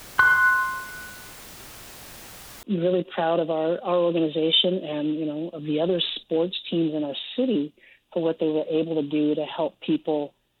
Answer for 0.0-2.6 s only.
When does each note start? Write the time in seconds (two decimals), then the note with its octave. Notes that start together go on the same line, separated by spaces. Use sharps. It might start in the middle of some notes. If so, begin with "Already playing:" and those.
0.19 C6 F#6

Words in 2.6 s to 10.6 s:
I'm really proud of our, our organization and, you know, of the other sports teams in our city for what they were able to do to help people